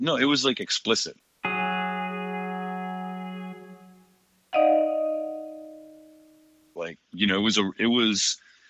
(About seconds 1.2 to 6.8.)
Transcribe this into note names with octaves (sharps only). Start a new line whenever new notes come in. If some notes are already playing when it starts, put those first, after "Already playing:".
F#3 G#4
D#4 D5 D#5 F5 F#5